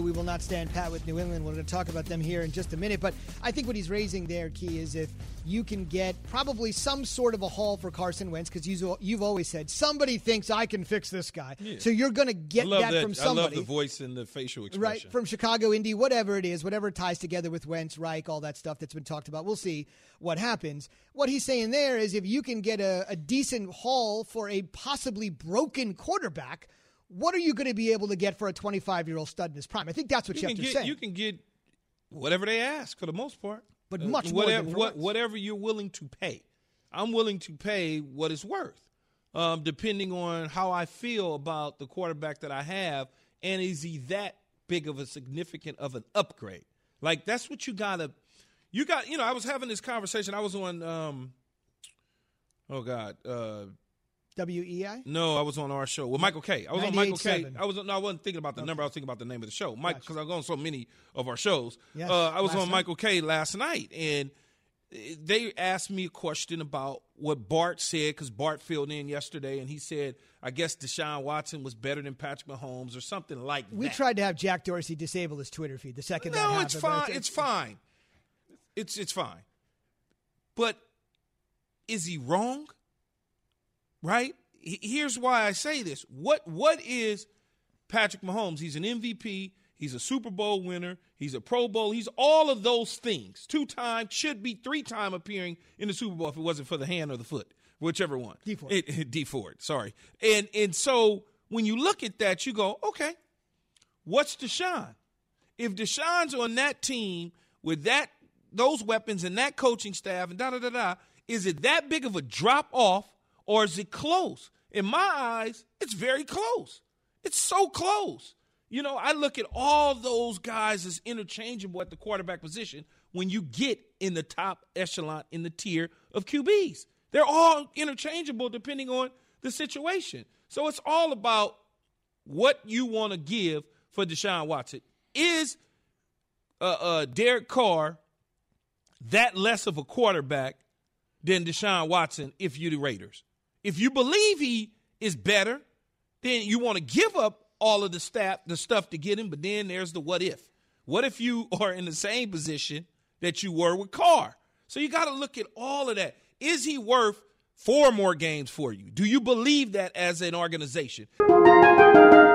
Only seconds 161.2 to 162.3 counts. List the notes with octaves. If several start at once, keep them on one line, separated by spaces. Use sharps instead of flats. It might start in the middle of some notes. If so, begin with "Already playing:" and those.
Already playing: G#4
F4
F4 A#5
F4 G#5
G#4 G5
D#4 F5
D#4 F5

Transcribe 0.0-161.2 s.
We will not stand pat with New England. We're going to talk about them here in just a minute. But I think what he's raising there, Key, is if you can get probably some sort of a haul for Carson Wentz because you've always said somebody thinks I can fix this guy. Yeah. So you're going to get that, that, from somebody. I love the voice and the facial expression. Right, from Chicago, Indy, whatever it is, whatever ties together with Wentz, Reich, all that stuff that's been talked about. We'll see what happens. What he's saying there is if you can get a, a decent haul for a possibly broken quarterback– what are you going to be able to get for a 25 year old stud in his prime? I think that's what you Schefter's get, saying. You can get whatever they ask for the most part, but much uh, whatever, what, whatever you're willing to pay. I'm willing to pay what it's worth, um, depending on how I feel about the quarterback that I have, and is he that big of a significant of an upgrade? Like that's what you gotta. You got, you know, I was having this conversation. I was on, um, oh God, uh, WEI? No, I was on our show with Michael Kay. I was on Michael Kay. I was no, I wasn't thinking about the okay. number. I was thinking about the name of the show, Mike, because gotcha. I've gone so many of our shows. Yes. Uh, I was on night. Michael Kay. last night, and they asked me a question about what Bart said because Bart filled in yesterday, and he said, "I guess Deshaun Watson was better than Patrick Mahomes or something like we that." We tried to have Jack Dorsey disable his Twitter feed the second. No, that it's happened, fine. It's, it's, it's fine. It's it's fine. But is he wrong? Right? here's why I say this. What what is Patrick Mahomes? He's an MVP. He's a Super Bowl winner. He's a Pro Bowl. He's all of those things. Two time, should be three time appearing in the Super Bowl if it wasn't for the hand or the foot, whichever one. Dee Ford. It, Dee Ford, sorry. And and so when you look at that, you go, okay, what's Deshaun? If Deshaun's on that team with that those weapons and that coaching staff and da da da da, is it that big of a drop off or is it close? in my eyes, it's very close. It's so close. You know, I look at all those guys as interchangeable at the quarterback position when you get in the top echelon in the tier of QBs. They're all interchangeable depending on the situation. So it's all about what you want to give for Deshaun Watson. Is uh, uh, Derek Carr that less of a quarterback than Deshaun Watson if you're the Raiders? If you believe he is better, then you want to give up all of the staff, the stuff to get him. But then there's the what if. What if you are in the same position that you were with Carr? So you got to look at all of that. Is he worth four more games for you? Do you believe that as an organization?